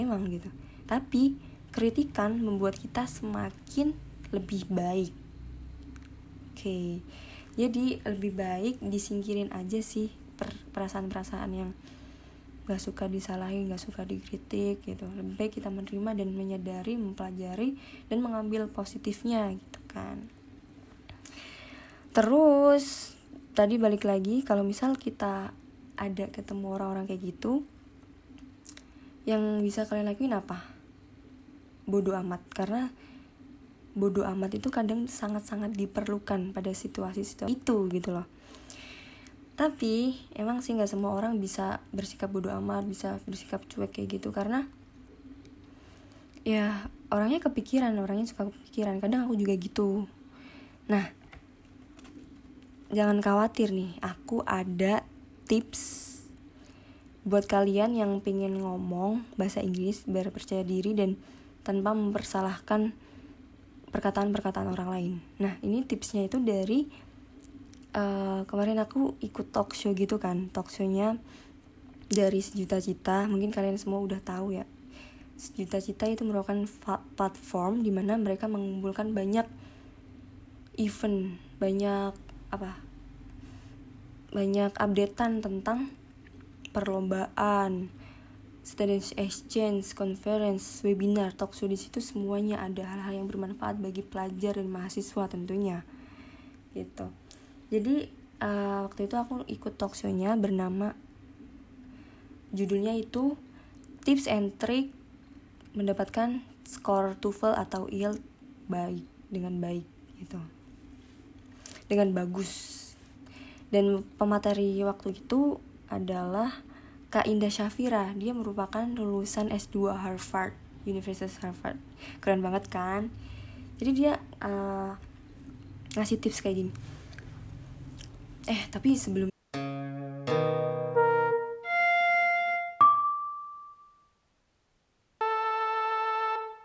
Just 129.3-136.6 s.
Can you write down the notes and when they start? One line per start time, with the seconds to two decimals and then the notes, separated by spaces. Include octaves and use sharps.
129.54 C#3
130.27 B2 D#3
130.96 A#4
131.67 F5
132.81 D6
135.21 A4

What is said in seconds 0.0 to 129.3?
emang gitu. Tapi kritikan membuat kita semakin lebih baik. Oke. okay. Jadi lebih baik disingkirin aja sih perasaan-perasaan yang gak suka disalahin, gak suka dikritik gitu. Lebih baik kita menerima dan menyadari, mempelajari dan mengambil positifnya gitu kan. Terus tadi balik lagi kalau misal kita ada ketemu orang-orang kayak gitu yang bisa kalian lakuin apa? Bodoh amat karena bodoh amat itu kadang sangat-sangat diperlukan pada situasi-situasi itu gitu loh. Tapi emang sih nggak semua orang bisa bersikap bodoh amat bisa bersikap cuek kayak gitu karena ya orangnya kepikiran orangnya suka kepikiran. Kadang aku juga gitu. Nah jangan khawatir nih aku ada tips buat kalian yang pengen ngomong bahasa Inggris biar percaya diri dan tanpa mempersalahkan perkataan-perkataan orang lain. Nah, ini tipsnya itu dari uh, kemarin aku ikut talk show gitu kan, talk show-nya dari sejuta cita. Mungkin kalian semua udah tahu ya. Sejuta cita itu merupakan platform di mana mereka mengumpulkan banyak event, banyak apa? Banyak updatean tentang perlombaan, student exchange, conference, webinar, talk show di situ semuanya ada hal-hal yang bermanfaat bagi pelajar dan mahasiswa tentunya. Gitu. jadi uh, waktu itu aku ikut talk show-nya bernama judulnya itu tips and trick mendapatkan skor TOEFL atau IELTS baik dengan baik gitu dengan bagus dan pemateri waktu itu adalah Kak Indah Syafira. Dia merupakan lulusan S2 Harvard Universitas Harvard. Keren banget kan? Jadi dia uh, ngasih tips kayak gini. Eh tapi sebelum